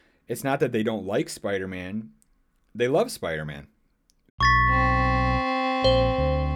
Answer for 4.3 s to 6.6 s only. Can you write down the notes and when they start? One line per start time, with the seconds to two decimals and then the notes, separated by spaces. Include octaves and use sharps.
4.41 B1 C#6 A6 B6
4.70 C4
5.84 A#1 C5
6.18 D2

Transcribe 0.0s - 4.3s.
It's not that they don't like spider-man. They love spider-man.